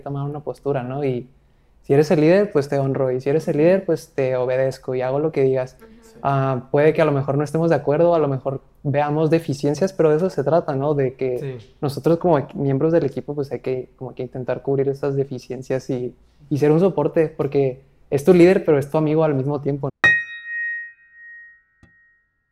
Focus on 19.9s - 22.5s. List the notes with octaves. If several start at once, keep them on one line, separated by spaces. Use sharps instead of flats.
A#6 D#7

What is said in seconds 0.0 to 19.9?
tomar una postura, ¿no? Y si eres el líder, pues te honro y si eres el líder, pues te obedezco y hago lo que digas. Ah, puede que a lo mejor no estemos de acuerdo, a lo mejor veamos deficiencias, pero de eso se trata, ¿no? De que Sí. nosotros como miembros del equipo, pues hay que, como que intentar cubrir esas deficiencias y, y ser un soporte, porque es tu líder, pero es tu amigo al mismo tiempo,